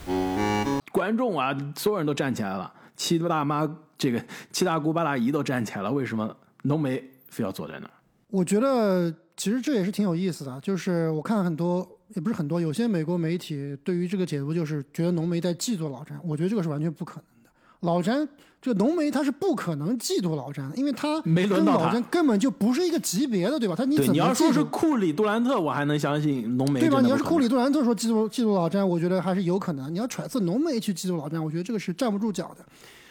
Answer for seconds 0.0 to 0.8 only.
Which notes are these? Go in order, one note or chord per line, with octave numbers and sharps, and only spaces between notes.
F#2
G#2
C#3